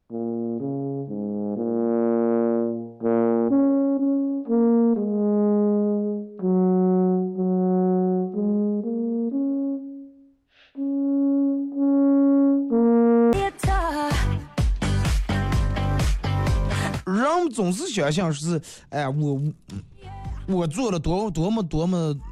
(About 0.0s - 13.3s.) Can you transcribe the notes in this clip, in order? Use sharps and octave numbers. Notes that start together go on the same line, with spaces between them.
A#2
C#3
G#2
A#2
A#2
C#4
C#4
A#3
G#3
F#3
F#3
G#3
A#3
C#4
C#4
C#4
A#3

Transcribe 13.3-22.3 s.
人们总是想象是，哎，我我做了多多么多么